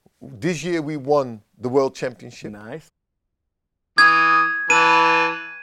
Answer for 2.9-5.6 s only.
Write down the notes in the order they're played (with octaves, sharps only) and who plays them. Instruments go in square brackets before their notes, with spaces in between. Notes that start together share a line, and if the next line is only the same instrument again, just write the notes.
[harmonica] E3 D#6 [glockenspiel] G#6
[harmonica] E3 B4 A5 [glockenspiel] D#7